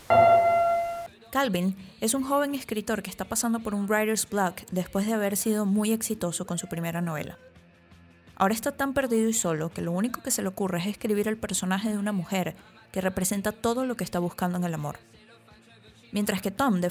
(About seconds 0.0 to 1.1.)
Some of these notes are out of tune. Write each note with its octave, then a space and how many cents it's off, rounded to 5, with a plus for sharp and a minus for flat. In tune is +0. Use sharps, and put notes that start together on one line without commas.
F5 -40